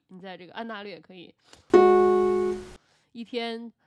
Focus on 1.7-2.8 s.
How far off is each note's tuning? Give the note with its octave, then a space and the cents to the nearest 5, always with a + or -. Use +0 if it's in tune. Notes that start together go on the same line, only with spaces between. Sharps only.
G#3 +0 F#4 -20